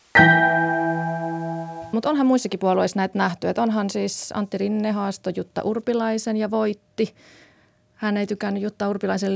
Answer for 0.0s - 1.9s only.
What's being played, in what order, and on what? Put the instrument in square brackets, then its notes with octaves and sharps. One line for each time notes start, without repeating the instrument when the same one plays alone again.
[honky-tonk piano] E3 G5 G6 A#6 B6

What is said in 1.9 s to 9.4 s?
mutta onhan muissakin puolueissa näitä nähty. Että onhan siis Antti Rinne haasto Jutta Urpilaisen ja voitti– hän ei tykännyt Jutta Urpilaisen